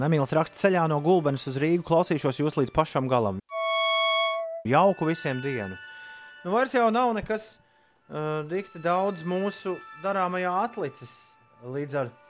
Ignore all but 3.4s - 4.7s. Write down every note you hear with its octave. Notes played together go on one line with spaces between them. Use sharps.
E5 C#6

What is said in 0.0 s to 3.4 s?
Un Emīls raksta ceļā no Gulbenes uz Rīgu klausīšos jūs līdz pašam galam.